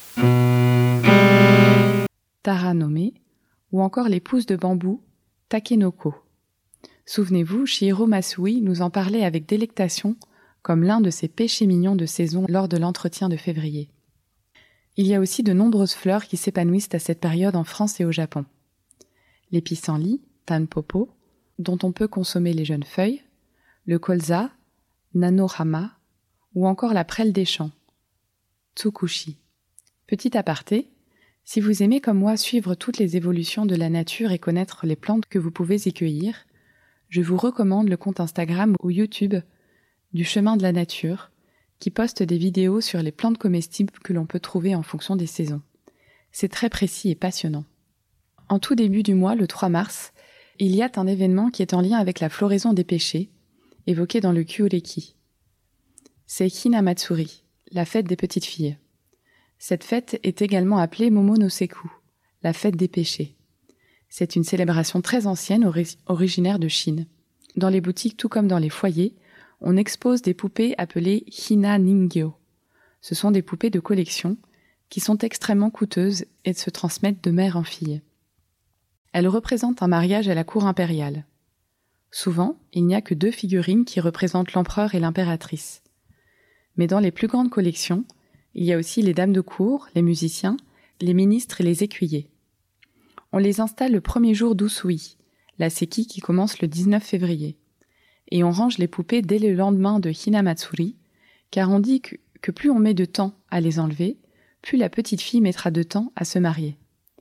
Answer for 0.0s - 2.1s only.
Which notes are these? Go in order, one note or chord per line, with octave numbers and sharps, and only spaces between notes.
B2
B2 G3 G#3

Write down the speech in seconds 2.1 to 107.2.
Taranome, ou encore les pousses de bambou Takenoko. Souvenez-vous, Shihiro Masui nous en parlait avec délectation comme l'un de ses péchés mignons de saison lors de l'entretien de février. Il y a aussi de nombreuses fleurs qui s'épanouissent à cette période en France et au Japon. Les pissenlits, tanpopo, dont on peut consommer les jeunes feuilles, le colza, nanorama, ou encore la prêle des champs, tsukushi. Petit aparté, si vous aimez comme moi suivre toutes les évolutions de la nature et connaître les plantes que vous pouvez y cueillir, je vous recommande le compte Instagram ou YouTube du chemin de la nature, qui poste des vidéos sur les plantes comestibles que l'on peut trouver en fonction des saisons. C'est très précis et passionnant. En tout début du mois, le 3 mars, il y a un événement qui est en lien avec la floraison des péchés, évoqué dans le Kyureki. C'est Hinamatsuri, la fête des petites filles. Cette fête est également appelée Momonoseku, la fête des péchés. C'est une célébration très ancienne originaire de Chine. Dans les boutiques tout comme dans les foyers, on expose des poupées appelées Hina Ningyo. Ce sont des poupées de collection qui sont extrêmement coûteuses et se transmettent de mère en fille. Elles représentent un mariage à la cour impériale. Souvent, il n'y a que deux figurines qui représentent l'empereur et l'impératrice. Mais dans les plus grandes collections, il y a aussi les dames de cour, les musiciens, les ministres et les écuyers. On les installe le premier jour d'Usui, la seki qui commence le 19 février et on range les poupées dès le lendemain de Hinamatsuri, car on dit que, plus on met de temps à les enlever, plus la petite fille mettra de temps à se marier.